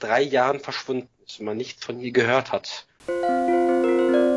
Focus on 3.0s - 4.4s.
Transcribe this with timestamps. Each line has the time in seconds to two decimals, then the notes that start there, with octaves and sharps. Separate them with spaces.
3.08 F4 C5
3.23 F5
3.29 C4
3.39 F5
3.48 F4
3.53 C5
3.68 C4 C5
3.84 F4 A#4
3.99 C5
4.09 C4 D5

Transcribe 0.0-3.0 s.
drei Jahren verschwunden ist und man nichts von ihr gehört hat.